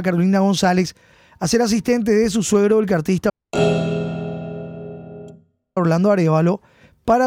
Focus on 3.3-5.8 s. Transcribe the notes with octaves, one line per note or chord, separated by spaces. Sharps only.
E2 G#2 C3